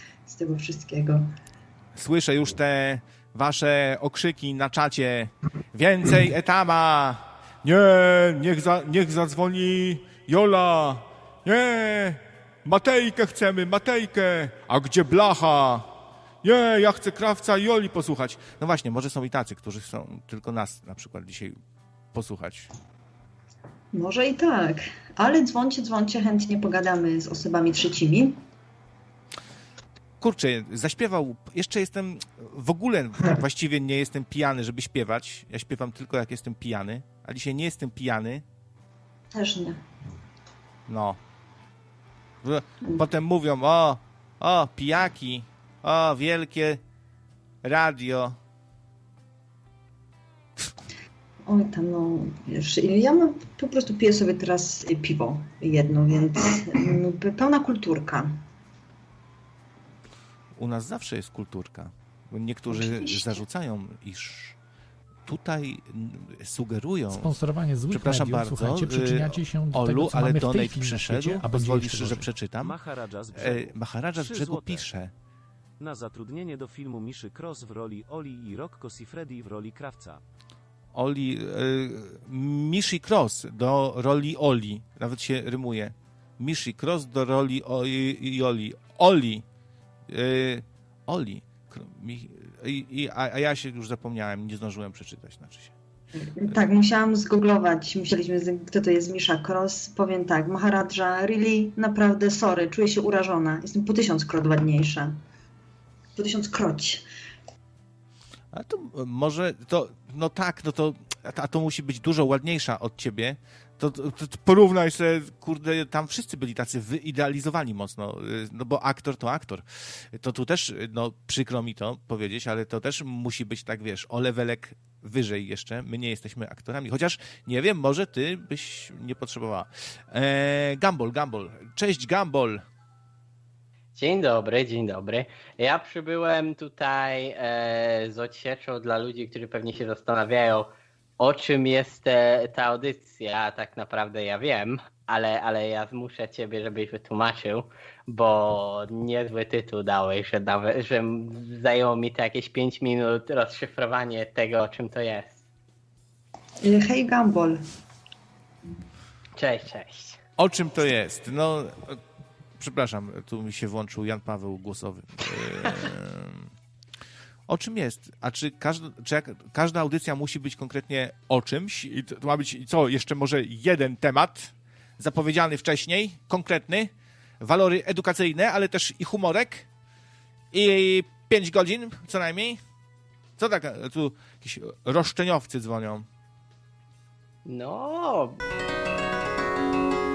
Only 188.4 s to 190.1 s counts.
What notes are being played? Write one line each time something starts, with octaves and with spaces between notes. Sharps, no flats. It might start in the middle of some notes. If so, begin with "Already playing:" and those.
Already playing: B4
F#3
D#5
D#4
F#3 E5
D#4 C#5
B4
F#3 G#4
E4 F#4
C#4
F#3
C#4 G#4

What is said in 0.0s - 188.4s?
z tego wszystkiego. Słyszę już te wasze okrzyki na czacie. Więcej etama! Nie, niech, za, niech zadzwoni Jola! Nie! Matejkę chcemy, Matejkę! A gdzie Blacha? Nie, ja chcę Krawca i Joli posłuchać. No właśnie, może są i tacy, którzy chcą tylko nas na przykład dzisiaj posłuchać. Może i tak, ale dzwoncie, dzwoncie, chętnie pogadamy z osobami trzecimi kurczę, zaśpiewał, jeszcze jestem, w ogóle właściwie nie jestem pijany, żeby śpiewać. Ja śpiewam tylko jak jestem pijany, a dzisiaj nie jestem pijany. Też nie. No. Potem mówią, o, o, pijaki, o, wielkie radio. Oj tam, no, wiesz, ja mam, po prostu piję sobie teraz piwo jedno, więc no, pełna kulturka u nas zawsze jest kulturka. Niektórzy Oczywiście. zarzucają, iż tutaj sugerują. Sponsorowanie złych Przepraszam mediów, bardzo, słuchajcie, przyczyniacie się do Olu, tego, co ale mamy donate przyszedł, a pozwolisz, że przeczytam? Maharadża z brzegu, e, Maharadża z brzegu pisze. Na zatrudnienie do filmu Miszy Cross w roli Oli i Rocco Sifredi w roli Krawca. Oli, e, Miszy Cross do roli Oli, nawet się rymuje. Miszy Cross do roli Oli. Oli. Oli Yy, Oli. I, a, a, ja się już zapomniałem, nie zdążyłem przeczytać, znaczy się. Tak, musiałam zgooglować. Musieliśmy, kto to jest Misha Cross. Powiem tak, Maharadża, really, naprawdę, sorry, czuję się urażona. Jestem po tysiąc krot ładniejsza. Po tysiąc kroć. A to może, to, no tak, no to, a to musi być dużo ładniejsza od ciebie, to, to, to porównaj się, kurde, tam wszyscy byli tacy wyidealizowani mocno, y, no bo aktor to aktor. To tu też, no przykro mi to powiedzieć, ale to też musi być tak, wiesz, o levelek wyżej jeszcze. My nie jesteśmy aktorami, chociaż nie wiem, może ty byś nie potrzebowała. Eee, Gumball, Gumball. Cześć, Gumball. Dzień dobry, dzień dobry. Ja przybyłem tutaj e, z odsieczą dla ludzi, którzy pewnie się zastanawiają, o czym jest te, ta audycja, tak naprawdę ja wiem, ale, ale ja zmuszę ciebie, żebyś wytłumaczył, bo niezły tytuł dałeś, że, nawet, że zajęło mi to jakieś 5 minut rozszyfrowanie tego, o czym to jest. Hej Gumball. Cześć, cześć. O czym to jest? No, przepraszam, tu mi się włączył Jan Paweł głosowy. O czym jest? A czy, każda, czy jak, każda audycja musi być konkretnie o czymś? I to, to ma być, co, jeszcze może jeden temat zapowiedziany wcześniej, konkretny, walory edukacyjne, ale też i humorek i pięć godzin co najmniej? Co tak, tu jakieś roszczeniowcy dzwonią. No,